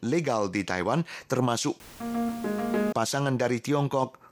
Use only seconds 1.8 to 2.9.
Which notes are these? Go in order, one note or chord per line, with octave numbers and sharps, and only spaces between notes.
A#3
A#3
A#3
G#3
A#3
G#3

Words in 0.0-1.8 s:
legal di Taiwan termasuk